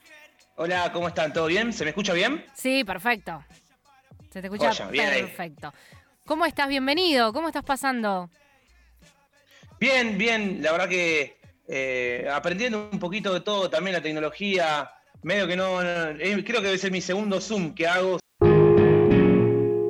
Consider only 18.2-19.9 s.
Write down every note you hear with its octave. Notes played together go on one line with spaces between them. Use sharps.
G#2 D#3 G#3 F4 G#4
G#2 D#3 G#3
A#2 F#3 C#4